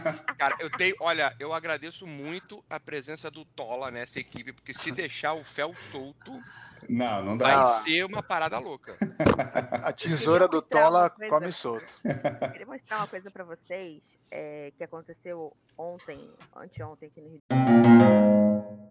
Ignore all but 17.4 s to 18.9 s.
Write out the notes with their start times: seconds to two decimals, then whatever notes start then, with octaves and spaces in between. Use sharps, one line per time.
17.50 C3
17.67 A#2
17.84 A#2
17.99 G#2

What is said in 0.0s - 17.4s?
Cara, eu tenho. Olha, eu agradeço muito a presença do Tola nessa equipe, porque se deixar o Fel solto, Não, não vai dá. ser uma parada louca. A tesoura do Tola coisa. come solto. Eu queria mostrar uma coisa para vocês é, que aconteceu ontem, anteontem aqui no Rio